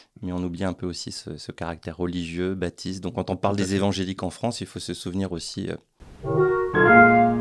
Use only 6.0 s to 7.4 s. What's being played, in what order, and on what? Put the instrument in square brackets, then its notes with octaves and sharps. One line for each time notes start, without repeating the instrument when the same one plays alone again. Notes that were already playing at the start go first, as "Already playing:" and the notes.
[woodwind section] A2 C3 D#3
F#4 A#4
[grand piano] B1 A4 G#6 [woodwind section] F4
[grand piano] A#2 G#3 [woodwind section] F5